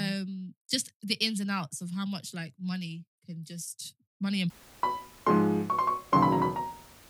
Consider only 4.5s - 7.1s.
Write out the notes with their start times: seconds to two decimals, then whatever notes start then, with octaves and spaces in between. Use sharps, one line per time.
4.83 B5
5.26 G#2 F3 G#3 C6
5.70 C#6
5.79 C6
5.87 C#6
6.12 E1 D#2 C#3 F#3 C6
6.22 B5
6.32 A#5
6.42 B5
6.56 A#5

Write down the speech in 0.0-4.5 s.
um, just the ins and outs of how much like money can just money and